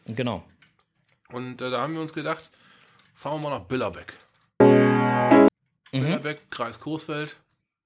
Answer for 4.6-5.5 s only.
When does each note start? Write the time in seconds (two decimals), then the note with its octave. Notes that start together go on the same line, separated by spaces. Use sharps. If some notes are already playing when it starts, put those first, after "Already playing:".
Already playing: B2 G#3 C#4
5.31 G#3 C#4 E4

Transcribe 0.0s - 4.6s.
Genau. Und äh, da haben wir uns gedacht, fahren wir mal nach Billerbeck.